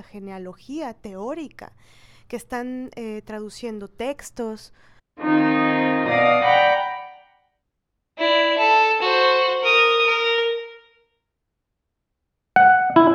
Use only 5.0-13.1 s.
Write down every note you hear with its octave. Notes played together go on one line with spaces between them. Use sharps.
D#3 C4 D#4 F4
B2 D5 F5 D#6 A#6
D5 F#5 G5 A#5 B5
E4 D5
A4
F#4 C5
A#4 D#6
A#4
F#5
E4